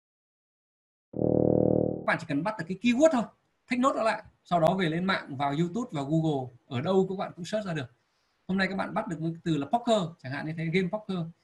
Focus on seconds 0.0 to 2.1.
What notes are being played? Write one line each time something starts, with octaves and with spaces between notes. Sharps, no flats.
D#1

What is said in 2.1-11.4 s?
bạn chỉ cần bắt được cái keyword thôi thích nốt nó lại sau đó về lên mạng vào YouTube và Google. Ở đâu các bạn cũng search ra được. Hôm nay các bạn bắt được từ là poker chẳng hạn như thế game poker.